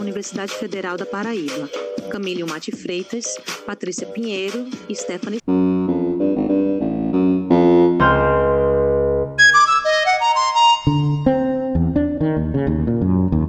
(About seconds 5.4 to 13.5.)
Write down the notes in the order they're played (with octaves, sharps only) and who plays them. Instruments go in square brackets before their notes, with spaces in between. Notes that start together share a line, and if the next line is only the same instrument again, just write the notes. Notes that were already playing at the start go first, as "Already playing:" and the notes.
[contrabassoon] F#2
F2
G2
G#1
G2
A1
F#2
F2
[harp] C#2 C5 G5 F6
[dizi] G#6
D6
E6
D#5
F#5
A#5
C6
A#5
[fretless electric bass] D3
C4
E2
D4
D#3
D#2
C#3
D#2
A#2
F#2
D#2